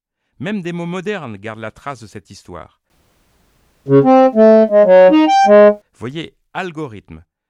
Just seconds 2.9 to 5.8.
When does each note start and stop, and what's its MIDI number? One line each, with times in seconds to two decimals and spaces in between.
3.88 3.99 49
4.04 4.26 60
4.35 4.63 57
4.70 4.83 56
4.85 5.07 54
5.11 5.25 63
5.28 5.45 79
5.47 5.68 56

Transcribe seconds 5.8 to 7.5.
Voyez, algorithme.